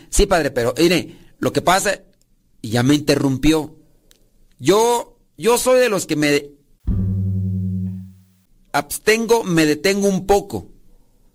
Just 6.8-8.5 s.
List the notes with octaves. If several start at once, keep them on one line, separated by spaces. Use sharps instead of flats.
G2 F#3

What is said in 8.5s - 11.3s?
abstengo, me detengo un poco.